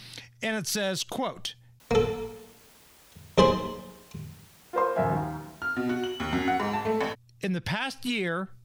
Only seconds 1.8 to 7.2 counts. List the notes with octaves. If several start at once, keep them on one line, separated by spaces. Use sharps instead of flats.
A#3 A4
D#2 G#4 C5 A5 B5 C6
F4 A#4 C5 C6
D#1 F#2 F3 A#4 E5 G#5
D#2
F6
B2
F#4
F#7
D#2
F#2
F#5
G#2
A5
A3
A1